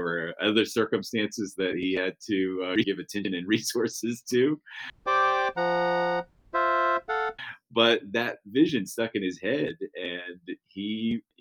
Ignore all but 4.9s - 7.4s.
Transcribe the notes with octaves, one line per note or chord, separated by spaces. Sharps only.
G4 C5 D5 G5 D6
F3 F#5 A#5
F4 C5 E5
A4 F5 F#5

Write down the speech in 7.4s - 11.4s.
But that vision stuck in his head, and he,